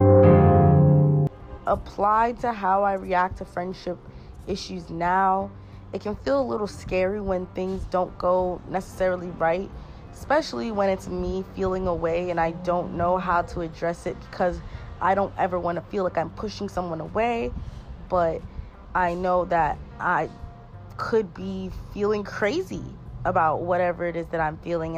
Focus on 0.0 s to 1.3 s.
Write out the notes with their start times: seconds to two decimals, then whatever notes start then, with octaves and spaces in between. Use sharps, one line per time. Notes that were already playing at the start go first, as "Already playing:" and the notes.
Already playing: G2 F#3 C4 C5
0.23 F2 D3 F3 G#3